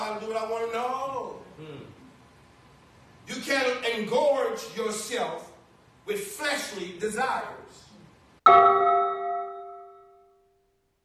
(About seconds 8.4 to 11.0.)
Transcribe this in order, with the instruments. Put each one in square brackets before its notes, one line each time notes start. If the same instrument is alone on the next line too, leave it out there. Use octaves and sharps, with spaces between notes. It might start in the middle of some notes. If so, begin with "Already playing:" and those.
[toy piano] G4 F5 G5 E6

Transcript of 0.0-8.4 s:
I do what I want to know. Hmm. You can't engorge yourself with fleshly desires.